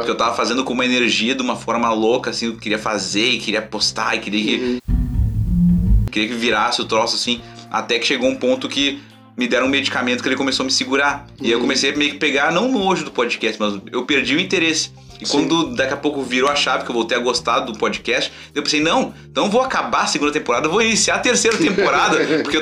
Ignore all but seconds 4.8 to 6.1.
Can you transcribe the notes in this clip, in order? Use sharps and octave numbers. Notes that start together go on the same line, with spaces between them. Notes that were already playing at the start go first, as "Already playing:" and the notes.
C3 B3
D2 G#2
D#3
F3
A1 F#2
G#1 G#2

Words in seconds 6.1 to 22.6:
queria que virasse o troço, assim. Até que chegou um ponto que me deram um medicamento que ele começou a me segurar. E aí eu Uhum. comecei a meio que pegar, não nojo do podcast, mas eu perdi o interesse. E Sim. quando daqui a pouco virou a chave que eu voltei a gostar do podcast, eu pensei, não, então vou acabar a segunda temporada, vou iniciar a terceira temporada, porque eu